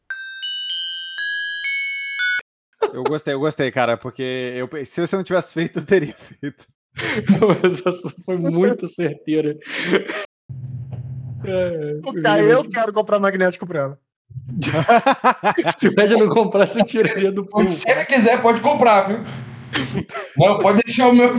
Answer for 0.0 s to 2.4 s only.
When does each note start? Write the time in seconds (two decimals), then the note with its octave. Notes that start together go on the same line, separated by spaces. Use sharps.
0.10 G6
0.43 F#7
0.70 G7
1.18 G#6
1.64 C#7
2.19 F#6